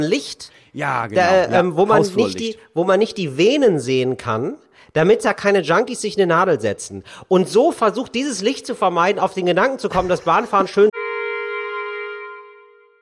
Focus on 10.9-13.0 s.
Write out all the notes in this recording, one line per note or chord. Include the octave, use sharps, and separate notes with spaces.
G#4 A#4 C6